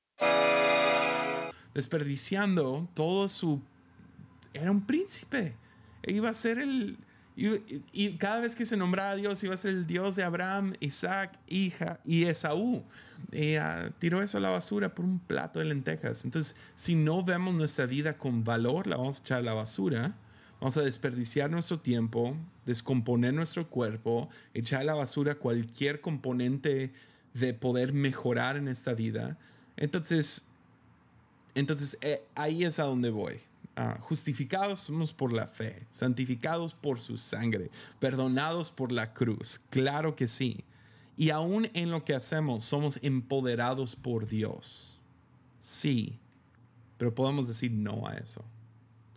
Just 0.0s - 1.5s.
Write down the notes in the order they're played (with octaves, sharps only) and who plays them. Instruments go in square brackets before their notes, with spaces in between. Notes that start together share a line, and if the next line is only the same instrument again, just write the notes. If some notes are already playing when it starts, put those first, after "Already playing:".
[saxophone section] C#3 E3 B3 [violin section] G#4 F5 D#6 [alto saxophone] D5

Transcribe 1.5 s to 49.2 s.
desperdiciando todo su... Era un príncipe. E iba a ser el... Y, cada vez que se nombraba a Dios iba a ser el Dios de Abraham, Isaac, hija y Esaú. Y ah, tiró eso a la basura por un plato de lentejas. Entonces, si no vemos nuestra vida con valor, la vamos a echar a la basura. Vamos a desperdiciar nuestro tiempo, descomponer nuestro cuerpo, echar a la basura cualquier componente de poder mejorar en esta vida. Entonces, entonces eh, ahí es a donde voy. Ah, justificados somos por la fe, santificados por su sangre, perdonados por la cruz, claro que sí. Y aún en lo que hacemos somos empoderados por Dios. Sí, pero podemos decir no a eso.